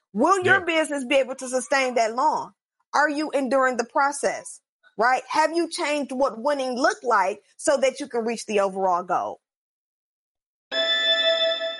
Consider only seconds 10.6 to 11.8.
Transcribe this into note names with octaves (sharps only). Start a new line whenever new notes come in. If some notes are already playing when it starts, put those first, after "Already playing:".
E5 A6